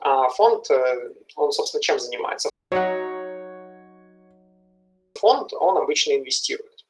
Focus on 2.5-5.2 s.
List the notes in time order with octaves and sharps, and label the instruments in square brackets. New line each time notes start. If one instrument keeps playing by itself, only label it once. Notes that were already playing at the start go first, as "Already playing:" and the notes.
[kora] F#3 D#4 [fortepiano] C#5 F#5